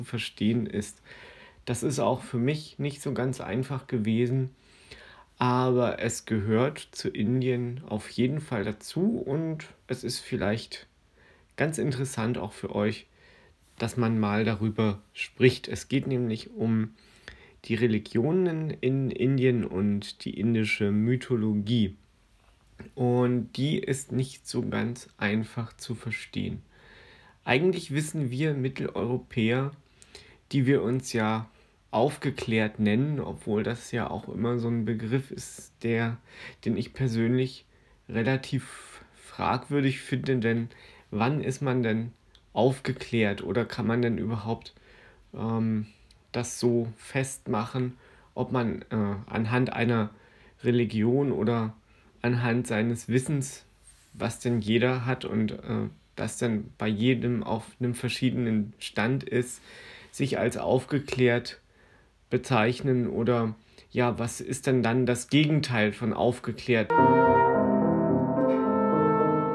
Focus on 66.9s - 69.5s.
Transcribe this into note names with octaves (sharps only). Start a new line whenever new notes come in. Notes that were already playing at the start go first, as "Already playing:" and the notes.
Already playing: E3 A#4
C3
C2
G#3
E3
C3
C4 A4
G#3
D#3
D#3